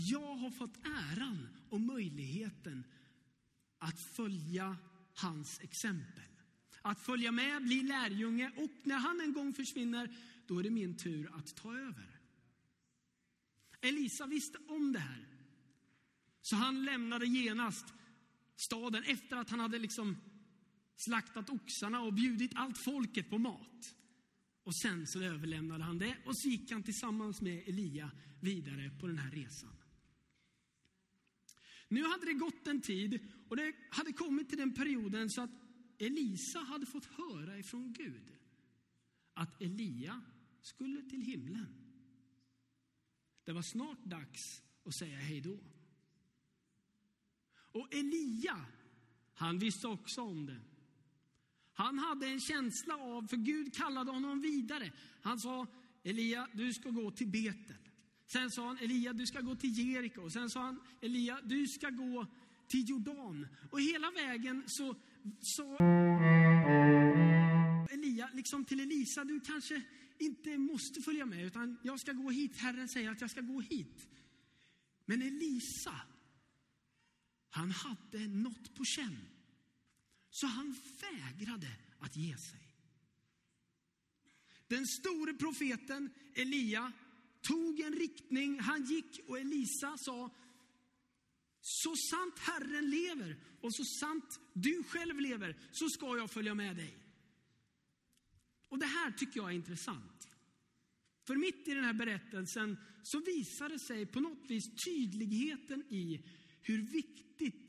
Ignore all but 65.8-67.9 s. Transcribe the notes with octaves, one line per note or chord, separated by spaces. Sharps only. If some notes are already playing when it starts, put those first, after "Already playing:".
Already playing: F3
E3
D3
E3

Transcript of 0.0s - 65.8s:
jag har fått äran och möjligheten att följa hans exempel. Att följa med, bli lärjunge och när han en gång försvinner, då är det min tur att ta över. Elisa visste om det här. Så han lämnade genast staden efter att han hade liksom slaktat oxarna och bjudit allt folket på mat. Och sen så överlämnade han det och så gick han tillsammans med Elia vidare på den här resan. Nu hade det gått en tid och det hade kommit till den perioden så att Elisa hade fått höra ifrån Gud att Elia skulle till himlen. Det var snart dags att säga hej då. Och Elia, han visste också om det. Han hade en känsla av, för Gud kallade honom vidare. Han sa, Elia, du ska gå till Betel. Sen sa han, Elia, du ska gå till Jeriko. Sen sa han, Elia, du ska gå till Jordan. Och hela vägen så sa